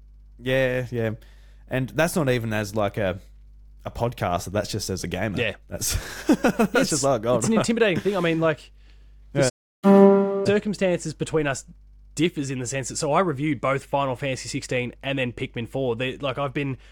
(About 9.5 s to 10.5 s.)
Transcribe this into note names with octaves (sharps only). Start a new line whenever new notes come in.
G3